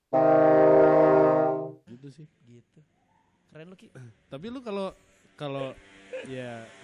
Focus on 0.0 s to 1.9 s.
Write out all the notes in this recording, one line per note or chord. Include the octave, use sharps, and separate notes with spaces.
C3 D#3